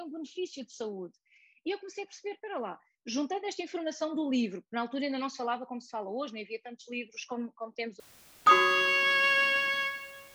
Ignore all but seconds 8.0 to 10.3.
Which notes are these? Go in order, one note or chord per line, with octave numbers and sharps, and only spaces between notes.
F#4 C#5 D#6